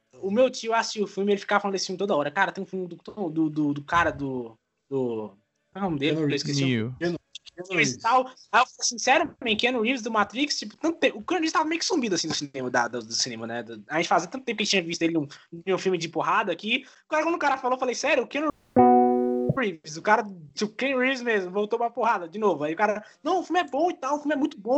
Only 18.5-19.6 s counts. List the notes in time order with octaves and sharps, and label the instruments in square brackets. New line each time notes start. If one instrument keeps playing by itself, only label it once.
[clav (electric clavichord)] B3 F#4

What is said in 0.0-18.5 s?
O meu tio assistiu o filme e ele ficava falando desse filme toda hora. Cara, tem um filme do, do, do, do cara do. do. Qual é o nome dele? Eu esqueci. Reeves e tal. Aí eu falei assim, sério, man, Keanu Reeves do Matrix, tipo, tanto tempo, o Keanu Reeves tava meio que sumido assim do cinema, da, do, do cinema, né? Do- a gente fazia tanto tempo que a gente tinha visto ele num, num filme de porrada que, cara, quando o cara falou, eu falei, sério, o Keanu